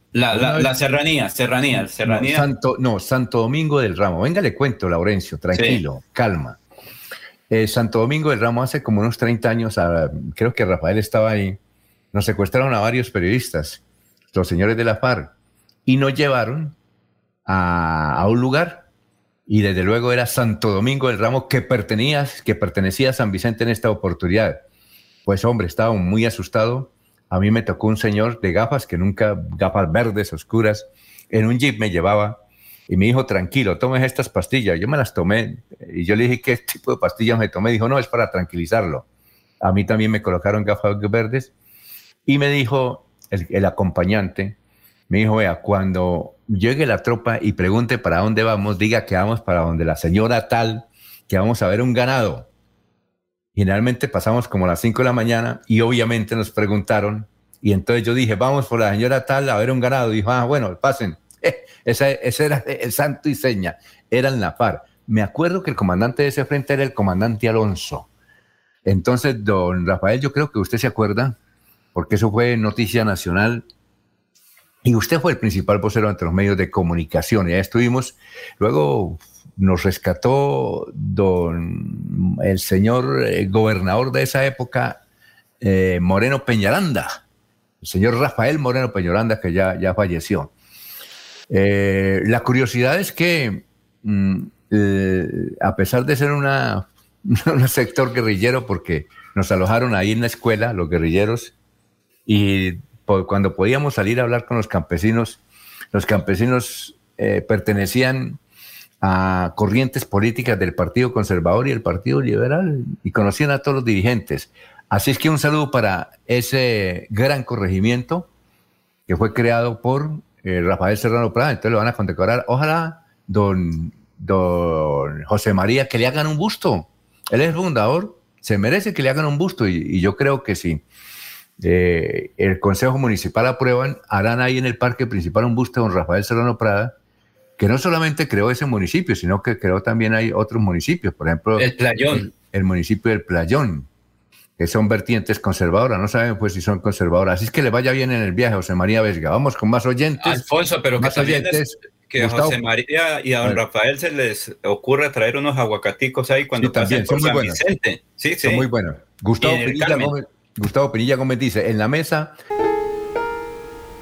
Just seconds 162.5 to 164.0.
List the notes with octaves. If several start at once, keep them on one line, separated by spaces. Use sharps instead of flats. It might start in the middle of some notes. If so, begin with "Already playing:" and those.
Already playing: G#4
A4
G#4
A#4